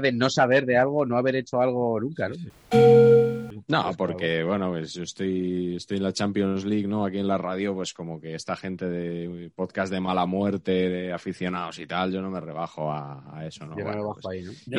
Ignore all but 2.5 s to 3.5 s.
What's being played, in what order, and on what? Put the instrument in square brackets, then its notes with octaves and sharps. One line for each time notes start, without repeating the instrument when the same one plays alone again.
[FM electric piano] C3 A3 F#5 [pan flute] A#4